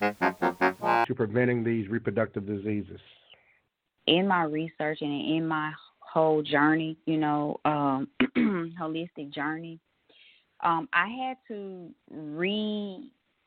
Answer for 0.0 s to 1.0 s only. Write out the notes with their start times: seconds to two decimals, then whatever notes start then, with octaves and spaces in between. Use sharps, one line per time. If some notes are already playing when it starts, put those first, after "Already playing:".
0.01 G#2
0.21 F#2 F3 G#3
0.41 F2 F#3 A#3
0.61 F#2 F#3 A#3
0.81 A#2 F3 G#3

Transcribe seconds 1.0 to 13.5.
to preventing these reproductive diseases? In my research and in my whole journey, you know, um, holistic journey, um, I had to re,